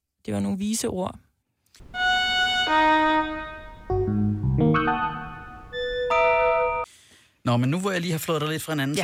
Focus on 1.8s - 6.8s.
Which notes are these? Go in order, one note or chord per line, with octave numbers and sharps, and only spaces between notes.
F#5
D#4
G1 F#4
G#2
C2
D#3 A#3
C#6 D#6 E6 F#6 G6
F#5 A5 D#6 F#6
B4 A6
E5 A#5 D#6 D7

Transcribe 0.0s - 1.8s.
det var nogle vise ord.